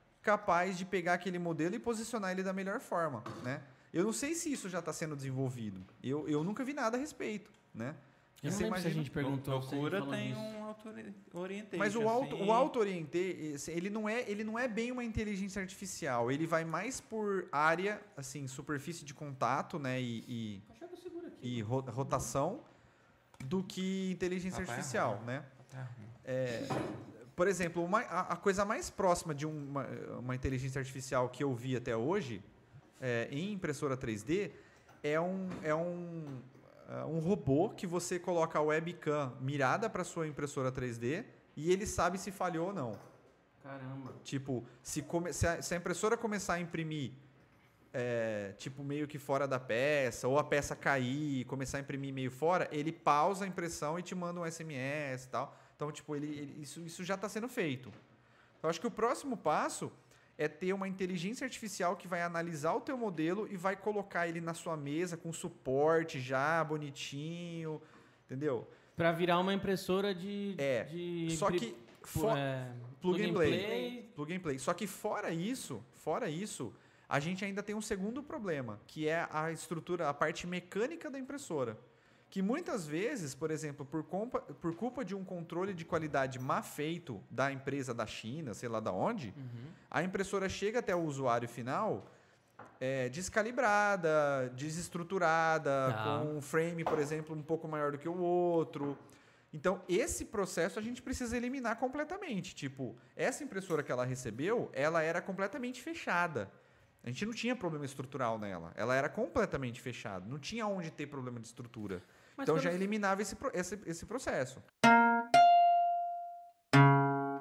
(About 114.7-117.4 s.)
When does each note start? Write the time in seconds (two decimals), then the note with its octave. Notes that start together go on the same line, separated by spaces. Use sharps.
114.84 A#3
115.34 F5
116.73 C#3